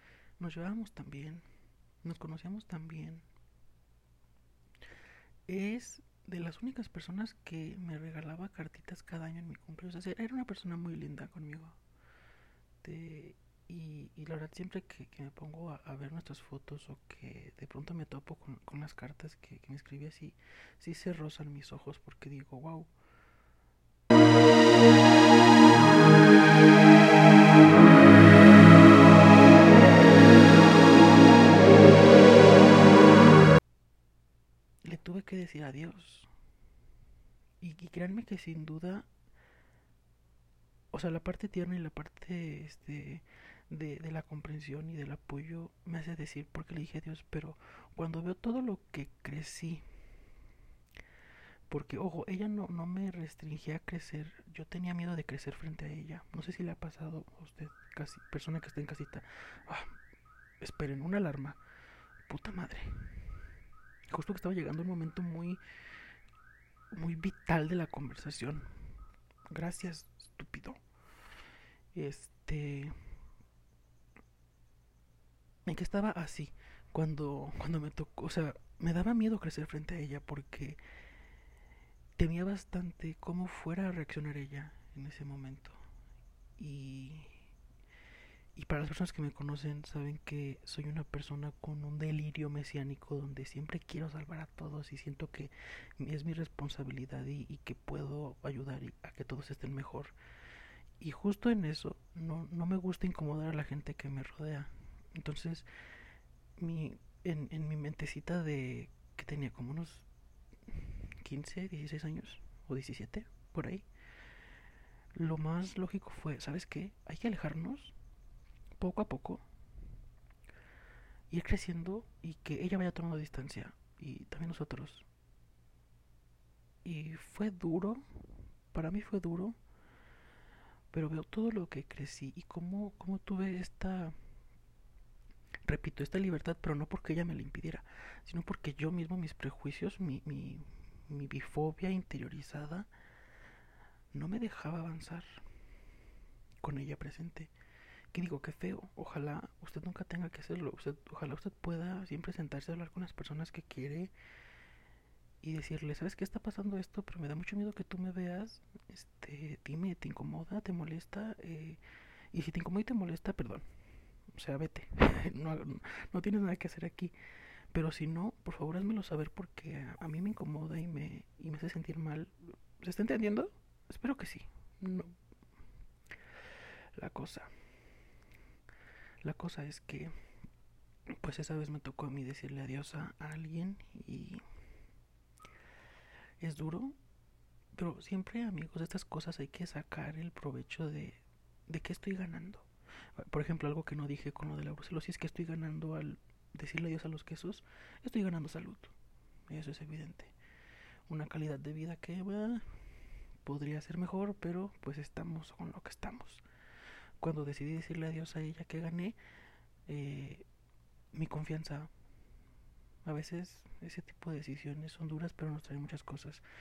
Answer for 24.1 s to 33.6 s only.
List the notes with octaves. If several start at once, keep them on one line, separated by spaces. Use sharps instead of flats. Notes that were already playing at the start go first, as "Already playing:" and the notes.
Already playing: A#2 A#3 D#4 B5
A#5
G#5
D#3 G#3 D#4
G5
E5
G#2 E3 G#3 C#4 E4 D#5
E5
G#5
G#2 E3 A#3 C#4 A#5
G#5
G#2 D#3 G3 A#3 C#5
B4
C#5
D#2 D#3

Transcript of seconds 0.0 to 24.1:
nos llevábamos tan bien, nos conocíamos tan bien. Es de las únicas personas que me regalaba cartitas cada año en mi cumpleaños. O sea, era una persona muy linda conmigo. De, y, la verdad, siempre que, me pongo a, ver nuestras fotos o que de pronto me topo con, las cartas que, me escribí así, sí se rozan mis ojos porque digo, wow,